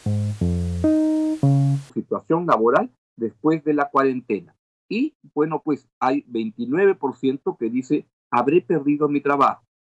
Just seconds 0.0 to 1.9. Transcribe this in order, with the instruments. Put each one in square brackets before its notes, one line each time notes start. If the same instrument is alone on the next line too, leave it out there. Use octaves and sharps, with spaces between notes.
[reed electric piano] G#2
F2
D#4
C#3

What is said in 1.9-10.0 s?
situación laboral después de la cuarentena? Y bueno, pues hay 29% que dice habré perdido mi trabajo.